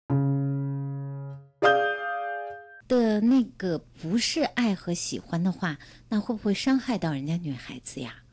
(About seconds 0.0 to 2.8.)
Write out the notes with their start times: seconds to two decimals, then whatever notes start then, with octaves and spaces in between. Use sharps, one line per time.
0.10 C#3
1.62 G#4 D5 F5 D#6 G6